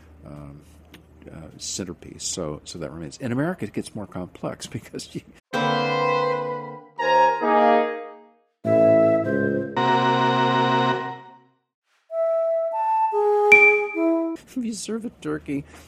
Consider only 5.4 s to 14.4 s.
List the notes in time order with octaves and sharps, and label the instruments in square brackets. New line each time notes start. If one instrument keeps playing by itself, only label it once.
[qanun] D3 A#3 C4 [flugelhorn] B4 [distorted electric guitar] C5 [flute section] B5
[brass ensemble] D#2 A#4 C5 G#5 A#5
A#3 D#4 G#4
[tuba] A1 [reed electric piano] A2 [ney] E5
[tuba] C#2 [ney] C5
[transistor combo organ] C3 A#3 F#4 A#5
[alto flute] E5
A5
G#4
[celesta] D7
[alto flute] E4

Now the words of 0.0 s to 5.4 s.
Um, uh, centerpiece, so so that remains. In America, it gets more complex because you,